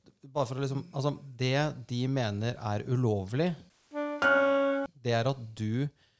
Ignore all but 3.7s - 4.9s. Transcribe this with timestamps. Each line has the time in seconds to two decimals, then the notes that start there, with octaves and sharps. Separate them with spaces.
3.94 D4
4.22 C#4 F6 F#6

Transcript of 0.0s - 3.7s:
bare for å liksom, altså, det de mener er ulovlig,